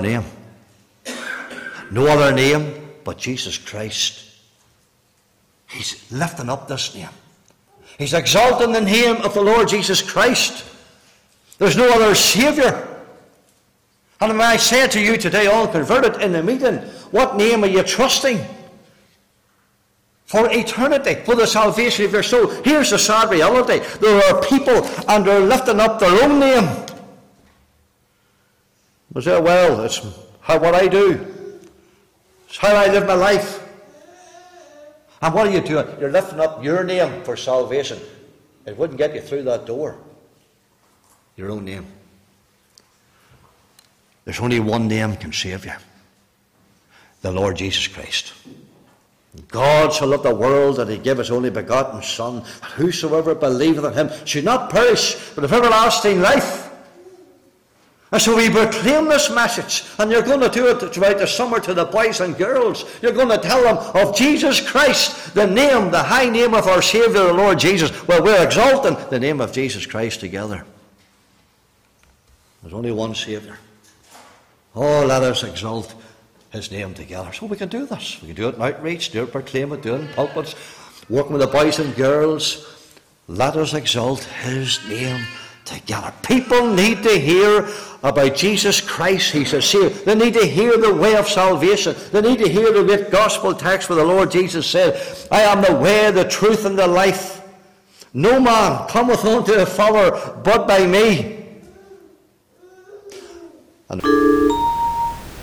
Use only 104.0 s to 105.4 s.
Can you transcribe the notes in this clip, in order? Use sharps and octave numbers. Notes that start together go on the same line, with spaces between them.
D4 E4 G#4 A4
A#5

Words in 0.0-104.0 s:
name. No other name but Jesus Christ. He's lifting up this name. He's exalting the name of the Lord Jesus Christ. There's no other Saviour. And when I say to you today, all converted in the meeting, what name are you trusting? for eternity, for the salvation of your soul. Here's the sad reality there are people and they're lifting up their own name. Well, it's how what I do, how I live my life. And what are you doing? You're lifting up your name for salvation. It wouldn't get you through that door. Your own name. There's only one name can save you. The Lord Jesus Christ. God so loved the world that he gave his only begotten Son, that whosoever believeth in him should not perish, but have everlasting life. And so we proclaim this message, and you're going to do it throughout the summer to the boys and girls. You're going to tell them of Jesus Christ, the name, the high name of our Saviour, the Lord Jesus. Well, we're exalting the name of Jesus Christ together. There's only one Saviour. Oh, let us exalt his name together. So we can do this. We can do it in outreach, do it proclaim it, do it in pulpits, working with the boys and girls. Let us exalt his name together. People need to hear about Jesus Christ, He's a Savior. They need to hear the way of salvation. They need to hear the great gospel text where the Lord Jesus said, I am the way, the truth, and the life. No man cometh unto the Father but by me. And